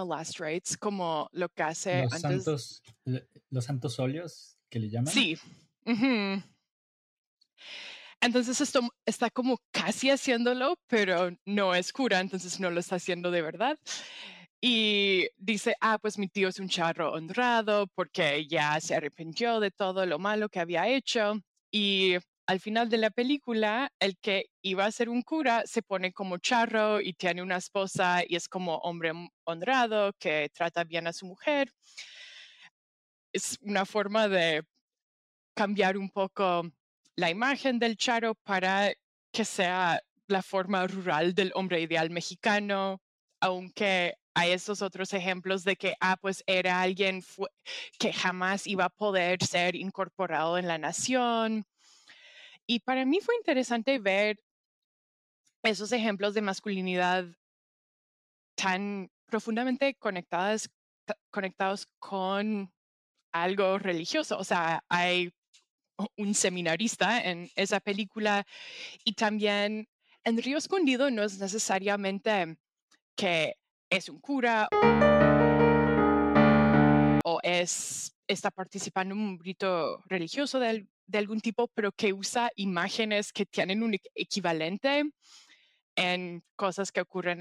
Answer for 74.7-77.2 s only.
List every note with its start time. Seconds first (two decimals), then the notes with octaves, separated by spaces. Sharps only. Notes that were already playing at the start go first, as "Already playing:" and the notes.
74.72 G#4
74.82 D2 A#4
75.01 D5
75.20 D3 D#5
75.40 A#4
75.59 D2 A#4
75.86 A#4
75.97 D3 G#4
76.35 D2 D4
76.73 D3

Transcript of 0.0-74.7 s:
last rites, como lo que hace los Santos, los santos óleos que le llaman. Sí. Entonces esto está como casi haciéndolo, pero no es cura, entonces no lo está haciendo de verdad. Y dice, ah, pues mi tío es un charro honrado porque ya se arrepintió de todo lo malo que había hecho. Y al final de la película, el que iba a ser un cura se pone como charro y tiene una esposa y es como hombre honrado que trata bien a su mujer. Es una forma de cambiar un poco la imagen del charro para que sea la forma rural del hombre ideal mexicano, aunque hay esos otros ejemplos de que, ah, pues era alguien que jamás iba a poder ser incorporado en la nación. Y para mí fue interesante ver esos ejemplos de masculinidad tan profundamente conectadas, conectados con algo religioso. O sea, hay un seminarista en esa película. Y también en Río Escondido no es necesariamente que es un cura